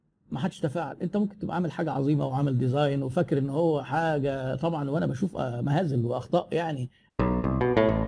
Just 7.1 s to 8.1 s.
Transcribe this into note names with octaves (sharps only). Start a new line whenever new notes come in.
B1
C2
B2
A2
A1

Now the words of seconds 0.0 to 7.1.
ما حدش تفاعل أنت ممكن تبقى عامل حاجة عظيمة وعامل design وفاكر إن هو حاجة طبعا وأنا بشوف مهازل وأخطاء يعني